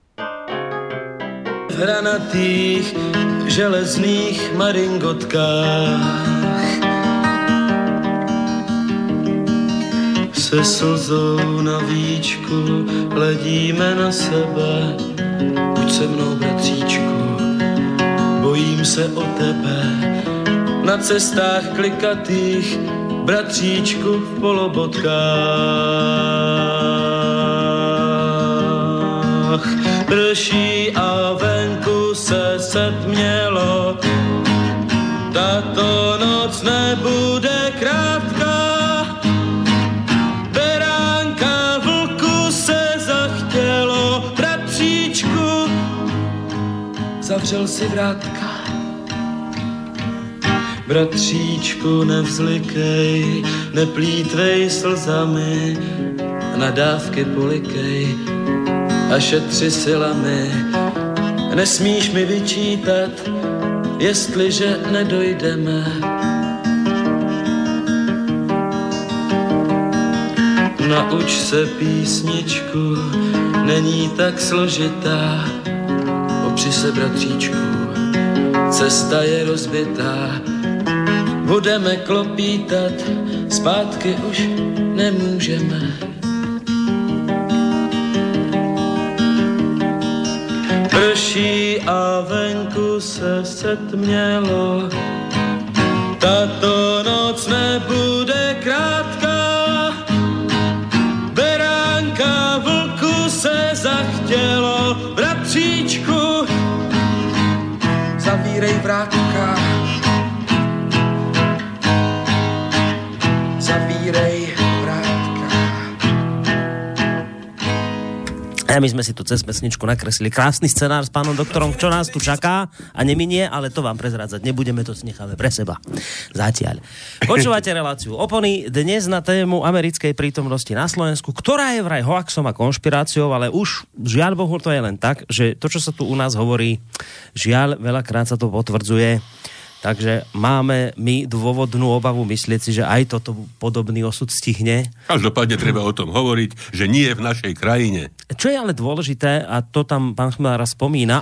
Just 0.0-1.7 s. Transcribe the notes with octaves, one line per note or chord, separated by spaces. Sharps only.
D4 D#4 C5
C#3 C4 F#4
G#4
C3
G3 E4
F#4 A#4 C5